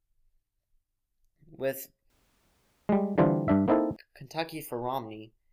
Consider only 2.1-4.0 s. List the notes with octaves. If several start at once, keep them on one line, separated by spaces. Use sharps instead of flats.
G3 G#3
D3 E3 G3 C4 D4 F4
G2 D4 E5
A#3 C4 D#4 E4 A4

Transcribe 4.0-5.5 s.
Kentucky for Romney,